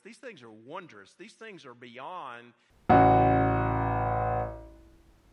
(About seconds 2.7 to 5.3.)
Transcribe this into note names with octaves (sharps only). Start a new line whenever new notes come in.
A1 C#3 F#4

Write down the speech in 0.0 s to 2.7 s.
These things are wondrous. These things are beyond